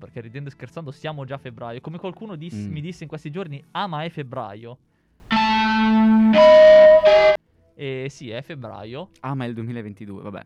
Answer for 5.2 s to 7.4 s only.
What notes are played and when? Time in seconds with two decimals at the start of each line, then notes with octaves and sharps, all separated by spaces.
5.32 A3 A5
6.34 G2 D#5 B5
7.07 G4 G#5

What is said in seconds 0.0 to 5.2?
Perché ridendo e scherzando, siamo già a febbraio. Come qualcuno dis- Mm. mi disse in questi giorni, ah, ma è febbraio.